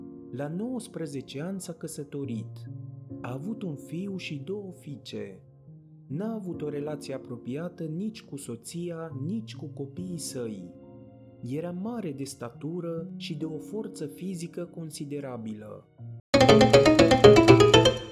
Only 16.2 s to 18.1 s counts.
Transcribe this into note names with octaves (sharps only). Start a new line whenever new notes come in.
C#4
C4
C#3 A3
C4
C#3 C#4
D#4
E3 C#4
C4
C#3 G#3
E4
C3 E4
G#4
E3 A4
C5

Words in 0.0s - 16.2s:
La 19 ani s-a căsătorit. A avut un fiu și două fiice. N-a avut o relație apropiată nici cu soția, nici cu copiii săi. Era mare de statură și de o forță fizică considerabilă.